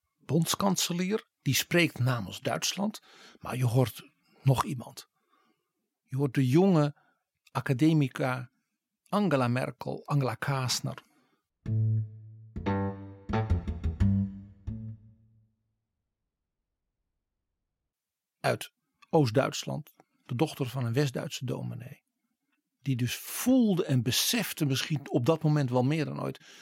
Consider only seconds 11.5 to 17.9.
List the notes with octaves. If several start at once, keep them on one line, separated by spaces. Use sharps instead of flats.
A2
F2
G2
G2
A2
F2
F2
E2
G2
A2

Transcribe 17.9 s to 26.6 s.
Uit Oost-Duitsland. De dochter van een West-Duitse dominee. Die dus voelde en besefte misschien op dat moment wel meer dan ooit.